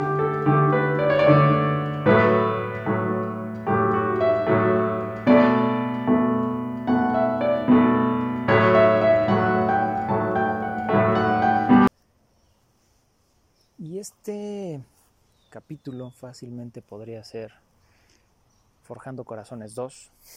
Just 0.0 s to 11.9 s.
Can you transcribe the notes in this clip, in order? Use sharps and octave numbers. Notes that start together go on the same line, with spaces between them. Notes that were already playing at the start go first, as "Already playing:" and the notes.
Already playing: D3 A3 G4
A4
D3 A3 G4
B4
D5
C#5
D5
D3 A3
A2 F#3 A3 B4
A2 F#3 A3
A2 F#3 A3 G4
F#4
E5
A2 F#3 A3
B2 A3 D5
B2 A3
B2 A3 F#5
E5
D5
B2 A3
A2 F#3 A3 C#5
E5
E5
A2 F#3 A3 F#5
G5
A2 F#3 A3 A5
G5
F#5
A2 F#3 A3 E5
F#5
G5
B2 G3